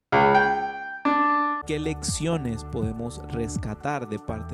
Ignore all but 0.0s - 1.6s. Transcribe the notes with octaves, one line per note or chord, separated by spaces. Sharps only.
C#2
G5
D4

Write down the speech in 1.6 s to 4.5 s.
qué lecciones podemos rescatar de parte